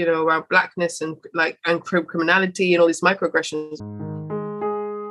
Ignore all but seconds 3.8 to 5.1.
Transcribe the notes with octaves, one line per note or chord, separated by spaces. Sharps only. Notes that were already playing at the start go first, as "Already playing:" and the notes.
Already playing: G#2
D#3
G#3
G#3 G#4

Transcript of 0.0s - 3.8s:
know, around blackness and like and crim- criminality and all these microaggressions.